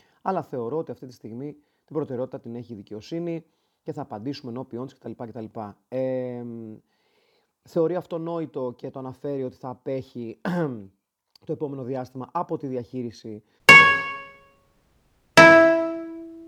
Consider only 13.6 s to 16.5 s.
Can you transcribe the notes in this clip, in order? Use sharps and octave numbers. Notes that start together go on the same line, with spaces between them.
C#5
E4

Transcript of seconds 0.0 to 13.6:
αλλά θεωρώ ότι αυτή τη στιγμή την προτεραιότητα την έχει η δικαιοσύνη και θα απαντήσουμε ενώπιον κτλ. κτλ. Ε, θεωρεί αυτονόητο και το αναφέρει ότι θα απέχει το επόμενο διάστημα από τη διαχείριση